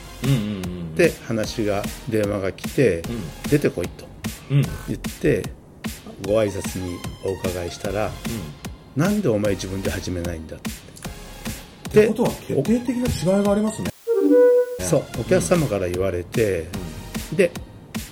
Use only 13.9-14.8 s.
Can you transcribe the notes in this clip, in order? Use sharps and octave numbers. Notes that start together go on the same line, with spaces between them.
A#4
G4
D4
B4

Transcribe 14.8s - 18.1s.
そう。お客様から言われて、で